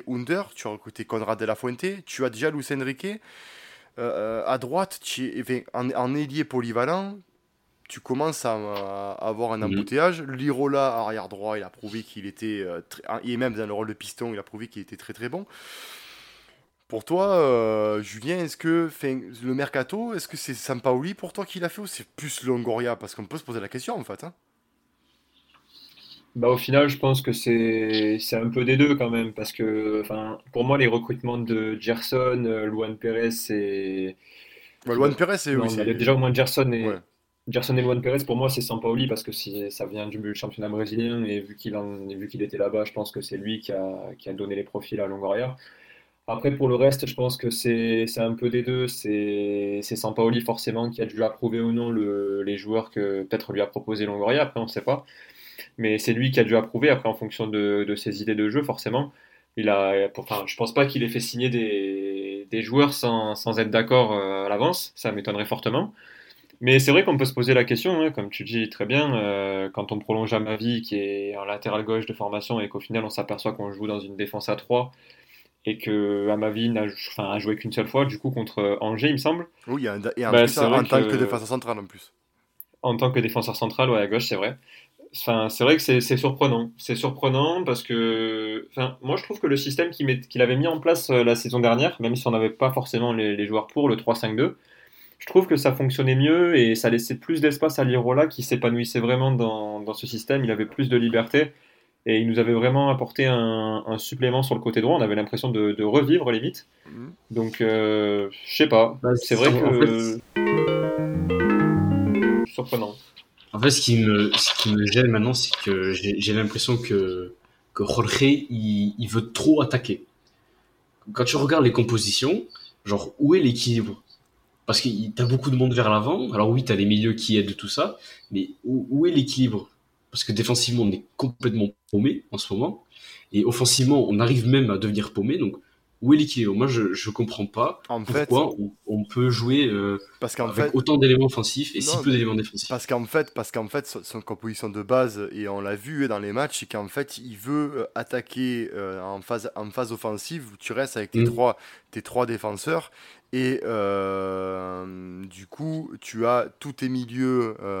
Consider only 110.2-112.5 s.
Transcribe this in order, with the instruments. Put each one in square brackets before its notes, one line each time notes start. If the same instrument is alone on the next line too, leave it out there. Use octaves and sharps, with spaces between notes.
[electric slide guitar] G#3 [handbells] F4
[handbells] G#4
[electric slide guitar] D#3
[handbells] A#4
[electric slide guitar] D#3 [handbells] C5
[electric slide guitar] D#4
D#3
F2
[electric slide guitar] C4 [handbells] A#4
[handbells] F4
[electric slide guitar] G#3
[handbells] D#4
[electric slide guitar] D#3 [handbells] D#4
[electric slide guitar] G2
C#4
G#3
[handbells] G4
[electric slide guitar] A#3 [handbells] F4